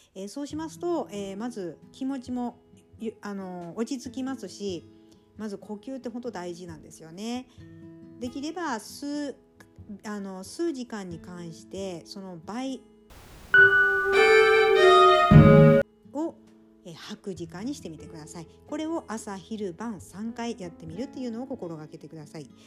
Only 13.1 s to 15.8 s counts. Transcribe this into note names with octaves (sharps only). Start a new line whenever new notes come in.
G4 F#6
A4 G5
F#4 D#5 F5
D#3 G#3 A#3 C#5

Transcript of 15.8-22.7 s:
をえ吐く時間にしてみてください。これを朝昼晩3回やってみるっていうのを心がけてください。